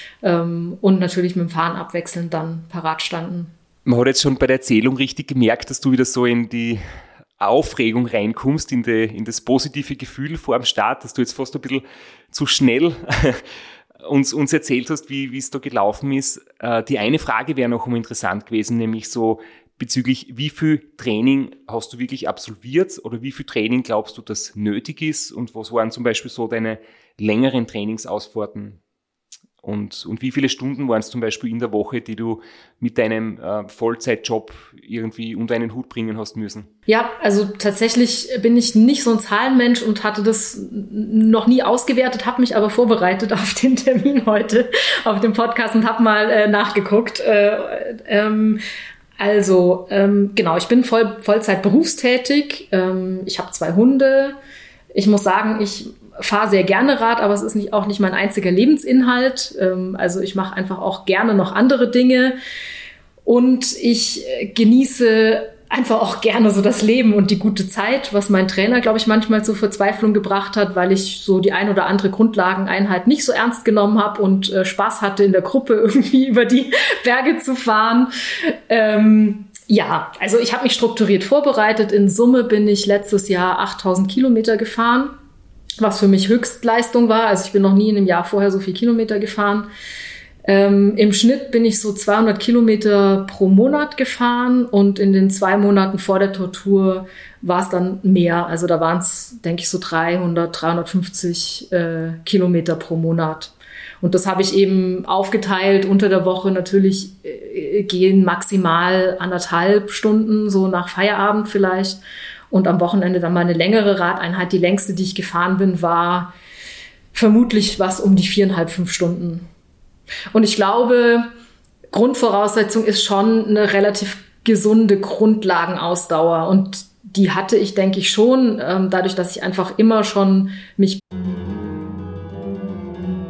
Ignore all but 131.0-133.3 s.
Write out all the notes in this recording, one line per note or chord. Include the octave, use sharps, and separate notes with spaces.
F2 F#3
F2 F3
F#3
D#3 G#3
F#2
F#2
E3
E3
G3
G2
G3
G2 F#3
E2 F3
E2
F#3
E3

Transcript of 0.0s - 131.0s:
ähm, und natürlich mit dem Fahren abwechselnd dann parat standen man hat jetzt schon bei der Erzählung richtig gemerkt, dass du wieder so in die Aufregung reinkommst, in, die, in das positive Gefühl vor dem Start, dass du jetzt fast ein bisschen zu schnell uns, uns erzählt hast, wie es da gelaufen ist. Äh, die eine Frage wäre noch um interessant gewesen, nämlich so bezüglich, wie viel Training hast du wirklich absolviert oder wie viel Training glaubst du, dass nötig ist und was waren zum Beispiel so deine längeren Trainingsausfahrten? Und, und wie viele Stunden waren es zum Beispiel in der Woche, die du mit deinem äh, Vollzeitjob irgendwie unter einen Hut bringen hast müssen? Ja, also tatsächlich bin ich nicht so ein Zahlenmensch und hatte das noch nie ausgewertet, habe mich aber vorbereitet auf den Termin heute, auf dem Podcast und habe mal äh, nachgeguckt. Äh, ähm, also ähm, genau, ich bin voll, Vollzeit berufstätig. Ähm, ich habe zwei Hunde. Ich muss sagen, ich fahre sehr gerne Rad, aber es ist nicht, auch nicht mein einziger Lebensinhalt. Ähm, also ich mache einfach auch gerne noch andere Dinge. Und ich äh, genieße einfach auch gerne so das Leben und die gute Zeit, was mein Trainer, glaube ich, manchmal zur Verzweiflung gebracht hat, weil ich so die ein oder andere Grundlageneinheit nicht so ernst genommen habe und äh, Spaß hatte, in der Gruppe irgendwie über die Berge zu fahren. Ähm, ja, also ich habe mich strukturiert vorbereitet. In Summe bin ich letztes Jahr 8000 Kilometer gefahren was für mich Höchstleistung war. Also ich bin noch nie in einem Jahr vorher so viel Kilometer gefahren. Ähm, Im Schnitt bin ich so 200 Kilometer pro Monat gefahren und in den zwei Monaten vor der Tortur war es dann mehr. Also da waren es, denke ich, so 300, 350 äh, Kilometer pro Monat. Und das habe ich eben aufgeteilt unter der Woche. Natürlich äh, gehen maximal anderthalb Stunden, so nach Feierabend vielleicht und am Wochenende dann mal eine längere Radeinheit. Die längste, die ich gefahren bin, war vermutlich was um die viereinhalb, fünf Stunden. Und ich glaube, Grundvoraussetzung ist schon eine relativ gesunde Grundlagenausdauer. Und die hatte ich, denke ich, schon, ähm, dadurch, dass ich einfach immer schon mich